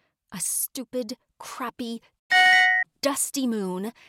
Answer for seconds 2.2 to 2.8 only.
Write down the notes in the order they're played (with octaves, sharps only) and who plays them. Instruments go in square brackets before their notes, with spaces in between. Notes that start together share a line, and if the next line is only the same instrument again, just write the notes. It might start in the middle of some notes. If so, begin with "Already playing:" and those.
[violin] F#5 [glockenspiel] A#6
[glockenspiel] A#6
B6